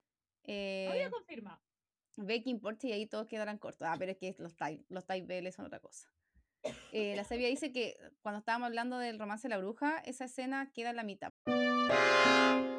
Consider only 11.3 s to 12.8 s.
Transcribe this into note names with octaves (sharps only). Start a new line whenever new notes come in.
B3 D5
C3 F4 G#4 D5 F#5
C4 D5